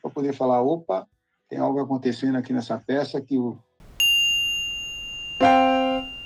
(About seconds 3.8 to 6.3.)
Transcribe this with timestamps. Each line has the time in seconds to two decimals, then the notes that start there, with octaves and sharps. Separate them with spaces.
4.00 F7
5.41 C4 F5 G5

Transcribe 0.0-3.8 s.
para poder falar: opa, tem algo acontecendo aqui nessa peça que eu